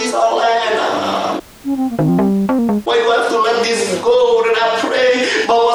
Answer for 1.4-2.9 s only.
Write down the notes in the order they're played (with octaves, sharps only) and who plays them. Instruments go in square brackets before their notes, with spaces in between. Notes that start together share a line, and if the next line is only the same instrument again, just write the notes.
[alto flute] C#4
C4
A#3
[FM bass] D#3 [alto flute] C#4
[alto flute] C4
[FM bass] F3
G3
C4
A#3
G#3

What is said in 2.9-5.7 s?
why do I have to let this go? Dan I pray bahwa